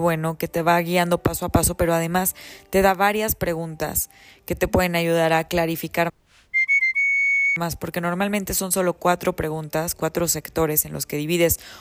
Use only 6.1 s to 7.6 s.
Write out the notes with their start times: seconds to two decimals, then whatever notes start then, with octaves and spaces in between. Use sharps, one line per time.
6.54 C7
6.68 C#7
6.81 C7
6.95 C#7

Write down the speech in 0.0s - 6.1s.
bueno que te va guiando paso a paso, pero además te da varias preguntas que te pueden ayudar a clarificar